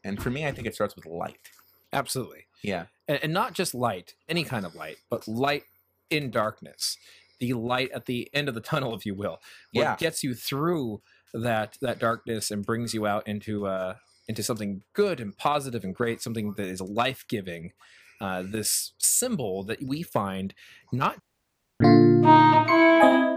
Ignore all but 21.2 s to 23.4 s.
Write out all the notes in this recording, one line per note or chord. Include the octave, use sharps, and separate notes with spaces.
A#2 D3 F4
D#4
E4 C6 C#7
C4 D#5 G#5